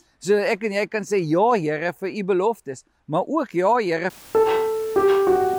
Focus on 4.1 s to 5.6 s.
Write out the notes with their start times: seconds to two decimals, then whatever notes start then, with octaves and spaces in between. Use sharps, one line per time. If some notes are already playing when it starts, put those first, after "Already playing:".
4.35 A4
4.96 G4
5.27 F#4